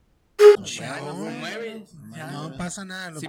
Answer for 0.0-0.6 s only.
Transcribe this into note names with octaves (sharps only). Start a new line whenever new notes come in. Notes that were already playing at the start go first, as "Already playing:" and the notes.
G#4